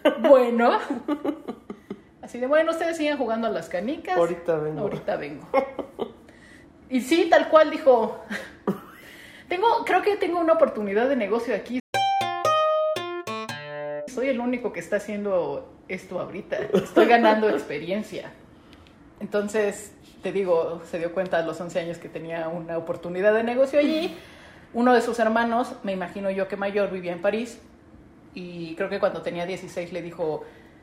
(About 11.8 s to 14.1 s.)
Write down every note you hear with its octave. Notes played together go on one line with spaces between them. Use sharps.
G5
F4
D#5
F4
A3
D3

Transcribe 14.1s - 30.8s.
Soy el único que está haciendo esto ahorita. Estoy ganando experiencia. Entonces, te digo, se dio cuenta a los 11 años que tenía una oportunidad de negocio allí. Uno de sus hermanos, me imagino yo que mayor, vivía en París. Y creo que cuando tenía 16 le dijo,